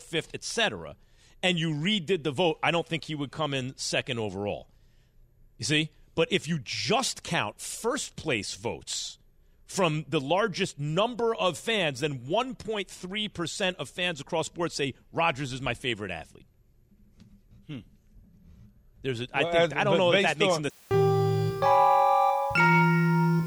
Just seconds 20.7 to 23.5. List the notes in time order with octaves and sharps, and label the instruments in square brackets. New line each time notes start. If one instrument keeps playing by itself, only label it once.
[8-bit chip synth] A2 D#3 [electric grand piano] G4
[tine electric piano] C#5 G#5 B5 [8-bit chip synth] G5 D6
[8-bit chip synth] E3 F4 [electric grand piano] A#5 C#7 E7 [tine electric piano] F6